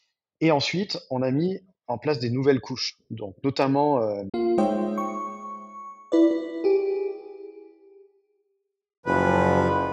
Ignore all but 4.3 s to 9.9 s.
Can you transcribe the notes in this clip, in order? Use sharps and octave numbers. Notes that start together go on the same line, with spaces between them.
A#3 F4
G#3 D#4 C5 C#5 E5 G5
C#6
E4 B4 D5
E4
G4 G#4
F#1 F#2 F3 B4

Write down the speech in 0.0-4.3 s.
Et ensuite, on a mis en place des nouvelles couches. Donc, notamment,